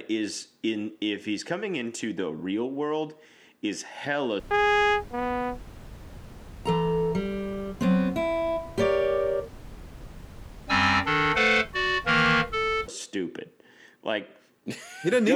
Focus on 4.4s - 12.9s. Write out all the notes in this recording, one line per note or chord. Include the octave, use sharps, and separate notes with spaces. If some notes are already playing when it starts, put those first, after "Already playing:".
G#4
B3
E3 A4 A#5
G3
F#3 B3 C4
E4
G4 A#4 C#5 D5
F#2 G3 C4 G#5 E6
D#3 D4 A4
A3 A4 B4 C5 F5 F#5
F#4 D5
D#3 E3 A#3 A#4
A4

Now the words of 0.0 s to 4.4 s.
is in if he's coming into the real world is hella